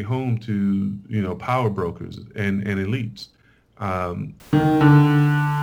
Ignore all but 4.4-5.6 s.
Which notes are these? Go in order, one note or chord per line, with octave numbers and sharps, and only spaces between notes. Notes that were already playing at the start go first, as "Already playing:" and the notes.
D#3
D3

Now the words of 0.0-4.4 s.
home to you know power brokers and and elites. Um,